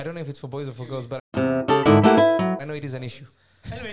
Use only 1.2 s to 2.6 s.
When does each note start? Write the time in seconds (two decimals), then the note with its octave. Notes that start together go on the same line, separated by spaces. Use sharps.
1.34 E2 C3
1.68 C#3 G4 A4
1.85 G#2 D3 E4 A#4 D5 F#5
2.03 A3 A#3 E4 G4 F#5
2.17 E4 B4
2.39 F#3